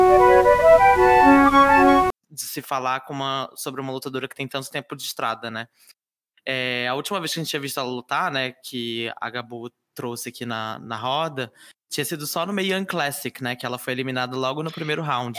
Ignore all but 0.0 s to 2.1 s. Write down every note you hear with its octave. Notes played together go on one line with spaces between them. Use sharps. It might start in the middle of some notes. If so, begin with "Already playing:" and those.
Already playing: F#4
D5
B4
C#5
B4 D5
D5
E5
B4
G5
F#4 A5
C#4
D6
C#4 C#6
A5
F#4
C#6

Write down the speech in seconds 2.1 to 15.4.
de se falar uma... sobre uma lutadora que tem tanto tempo de estrada, né? É... A última vez que a gente tinha visto ela lutar, né? Que a Gabu trouxe aqui na, na roda, tinha sido só no Young Classic, né? Que ela foi eliminada logo no primeiro round.